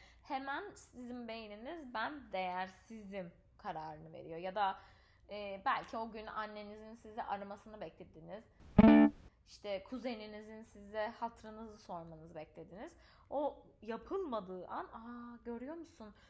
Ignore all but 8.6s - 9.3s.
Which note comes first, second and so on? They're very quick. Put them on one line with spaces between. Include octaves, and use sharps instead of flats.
G#3 A3 D4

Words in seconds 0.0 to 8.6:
hemen sizin beyniniz ben değersizim kararını veriyor. Ya da e, belki o gün annenizin sizi aramasını beklediniz.